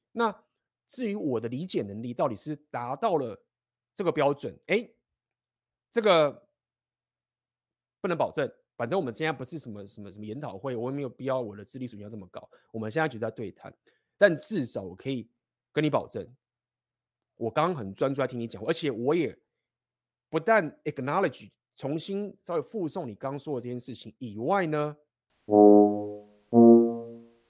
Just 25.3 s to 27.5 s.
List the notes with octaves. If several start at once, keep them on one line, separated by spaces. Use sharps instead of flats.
G#2
A#2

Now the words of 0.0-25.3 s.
那至于我的理解能力到底是达到了这个标准，诶，这个不能保证。反正我们现在不是什么什么什么研讨会，我也没有必要我的智力水平要这么高。我们现在就在对谈，但至少我可以跟你保证，我刚刚很专注在听你讲，而且我也 不但 acknowledge。重新稍微附送你刚说的这件事情以外呢，